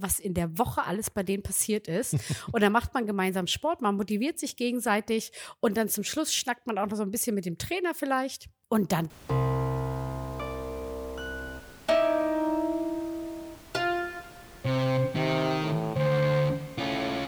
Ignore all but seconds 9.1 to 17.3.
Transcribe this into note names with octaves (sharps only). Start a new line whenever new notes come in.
C2
D5
F#6
D#4 E4 D5
F4
C3 C5
C3 D#3
A2
D2 C5
A2 C#4 F4